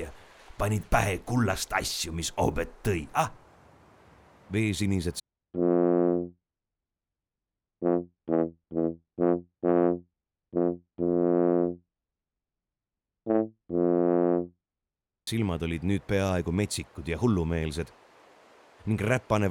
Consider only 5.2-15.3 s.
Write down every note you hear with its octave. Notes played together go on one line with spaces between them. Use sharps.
F2
F2
E2
E2
F2
F2
F2
F2
A2
F2